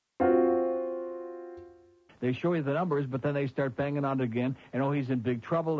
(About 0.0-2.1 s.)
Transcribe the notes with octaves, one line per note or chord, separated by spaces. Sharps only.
C4 F4 F#4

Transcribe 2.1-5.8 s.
They show you the numbers, but then they start banging on it again. And oh, he's in big trouble.